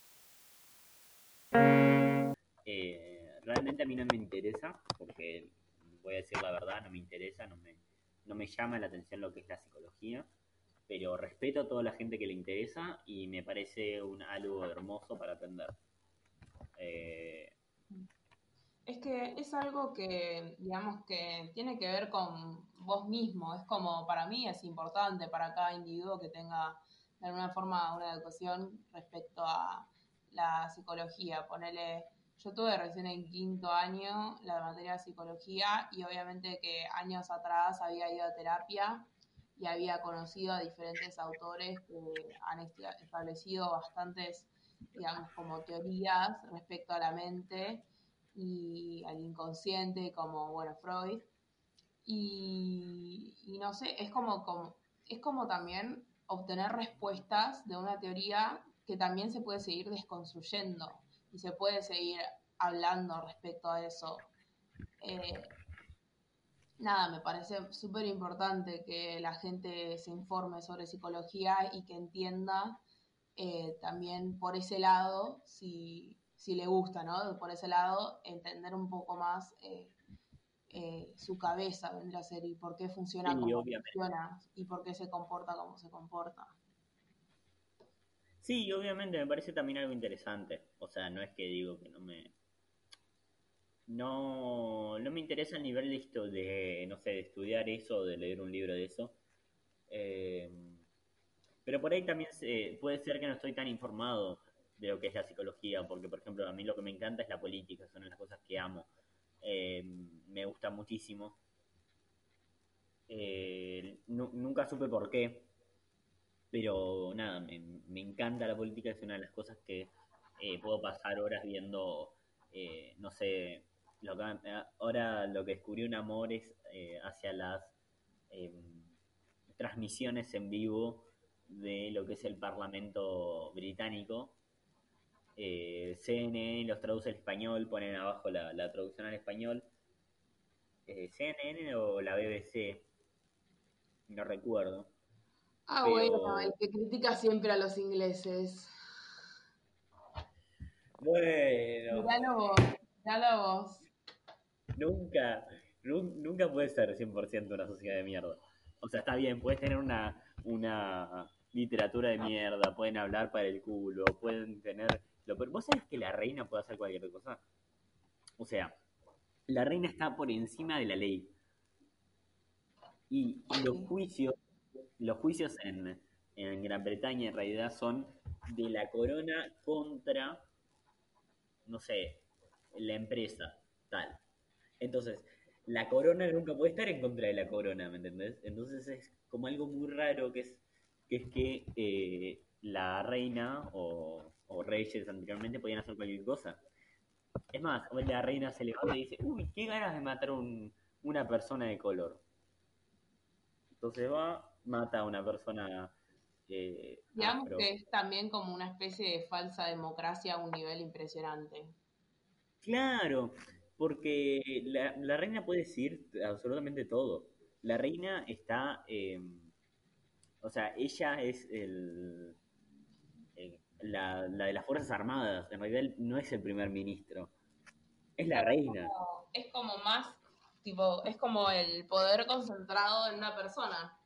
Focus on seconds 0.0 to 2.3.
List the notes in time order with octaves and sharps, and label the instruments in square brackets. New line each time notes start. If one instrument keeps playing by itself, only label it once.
[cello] C#3 [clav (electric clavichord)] A#3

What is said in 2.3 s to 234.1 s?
Eh, realmente a mí no me interesa, porque voy a decir la verdad, no me interesa, no me, no me llama la atención lo que es la psicología, pero respeto a toda la gente que le interesa y me parece un, algo hermoso para aprender. Es que es algo que, digamos, que tiene que ver con vos mismo. Es como, para mí es importante para cada individuo que tenga de alguna forma una educación respecto a la psicología. Ponele, yo tuve recién en quinto año la materia de psicología y obviamente que años atrás había ido a terapia y había conocido a diferentes autores que han establecido bastantes, digamos, como teorías respecto a la mente y al inconsciente, como, bueno, Freud. Y, no sé, es como, como, es como también obtener respuestas de una teoría que también se puede seguir desconstruyendo y se puede seguir hablando respecto a eso. Eh, nada, me parece súper importante que la gente se informe sobre psicología y que entienda eh, también por ese lado, si, si, le gusta, ¿no? Por ese lado, entender un poco más eh, eh, su cabeza, vendría a ser, y por qué funciona como funciona, y por qué se comporta como se comporta. Sí, obviamente me parece también algo interesante. O sea, no es que digo que no me, no, no me interesa el nivel de, de, no sé, de estudiar eso, de leer un libro de eso. Eh, pero por ahí también puede ser que no estoy tan informado de lo que es la psicología, porque por ejemplo a mí lo que me encanta es la política, son las cosas que amo. Eh, me gusta muchísimo. Eh, nunca supe por qué, pero nada, me, encanta la política, es una de las cosas que puedo pasar horas viendo, no sé, eh, ahora lo que descubrí un amor es eh, hacia las em, transmisiones en vivo de lo que es el Parlamento británico. Eh, CNN los traduce al español, ponen abajo la, traducción al español. CNN o la BBC, no recuerdo. Ah, bueno, el que critica siempre a los ingleses. Bueno. Míralo vos, míralo vos nunca, nunca puede ser 100% una sociedad de mierda. O sea, está bien, puedes tener una, una literatura de mierda, pueden hablar para el culo, pueden tener... Lo, pero vos sabés que la reina puede hacer cualquier cosa. O sea, la reina está por encima de la ley. Y, los juicios, los juicios en, en Gran Bretaña en realidad son de la corona contra, no sé, la empresa, tal. Entonces, la corona nunca puede estar en contra de la corona, ¿me entendés? Entonces es como algo muy raro que es que, es que eh, la reina o, reyes anteriormente podían hacer cualquier cosa. Es más, la reina se levanta y dice, uy, qué ganas de matar un, una persona de color. Entonces va, mata a una persona. Eh, Digamos que es también como una especie de falsa democracia a un nivel impresionante. Claro, porque la, reina puede decir absolutamente todo. La reina está, em, o sea, ella es el, la, de las Fuerzas Armadas. En realidad no es el primer ministro, es la reina. es como más, tipo, es como el poder concentrado en una persona.